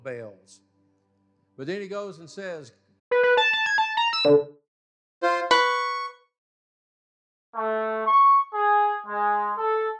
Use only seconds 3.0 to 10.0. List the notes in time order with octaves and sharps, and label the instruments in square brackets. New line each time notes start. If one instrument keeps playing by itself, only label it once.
[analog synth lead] B4
B4
A5
A5
G#6
A5
A#5
E6
D3
[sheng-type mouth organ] F4 C5
[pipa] B4 [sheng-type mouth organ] C#6
[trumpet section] A3
C#6
G#4
G#3
A4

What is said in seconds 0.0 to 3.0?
Baals. But then he goes and says,